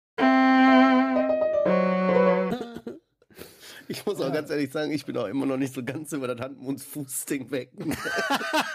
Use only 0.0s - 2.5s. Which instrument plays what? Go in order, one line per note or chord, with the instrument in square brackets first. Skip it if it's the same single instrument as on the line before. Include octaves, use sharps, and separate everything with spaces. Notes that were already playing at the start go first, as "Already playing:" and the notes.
[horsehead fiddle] C4 [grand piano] E5
[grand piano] E5
D#5
D#5
D#5
D5
[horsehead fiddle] F#3 [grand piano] C5
[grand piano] C5
B4
C#5